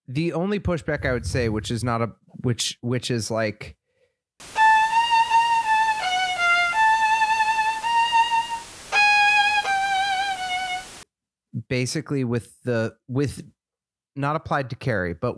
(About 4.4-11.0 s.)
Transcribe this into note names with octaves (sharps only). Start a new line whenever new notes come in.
A5
A#5
A#5
A5
F#5
F5
A5
A#5
G#5
G5
F#5